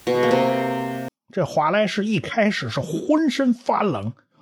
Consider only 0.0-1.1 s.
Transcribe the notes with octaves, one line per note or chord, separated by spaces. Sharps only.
B2
G#3
A#3
C3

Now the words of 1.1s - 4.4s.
这华莱士一开始是浑身发冷，